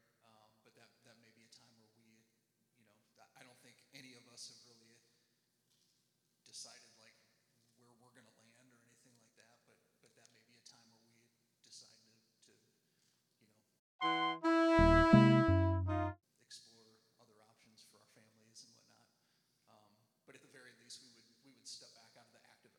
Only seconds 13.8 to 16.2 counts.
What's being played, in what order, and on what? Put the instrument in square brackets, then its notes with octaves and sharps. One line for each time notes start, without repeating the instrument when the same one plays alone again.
[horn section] E3 F#5 C6
E4
[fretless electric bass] D#1
C3 G#3 A#3
F#2
[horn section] D#4 F4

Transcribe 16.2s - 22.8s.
explore other options for our families and whatnot. Um, but at the very least, we would we would step back out of the active